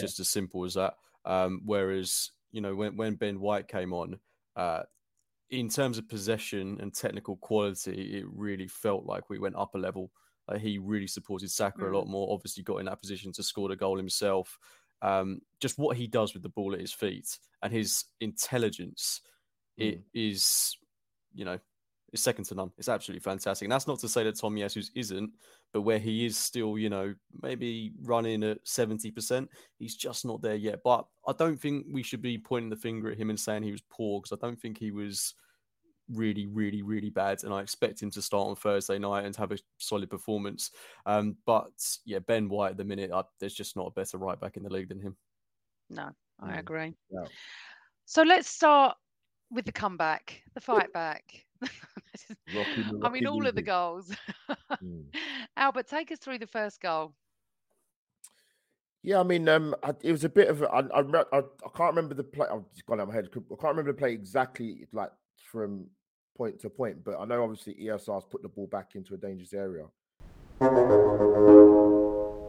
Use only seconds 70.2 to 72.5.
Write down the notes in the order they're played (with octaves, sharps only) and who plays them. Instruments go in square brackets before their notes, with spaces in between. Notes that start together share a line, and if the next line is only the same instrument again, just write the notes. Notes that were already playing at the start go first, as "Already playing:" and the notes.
[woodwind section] C3
B2
G#2
G#2
G#2
G#2
[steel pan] D#4 G#4 C5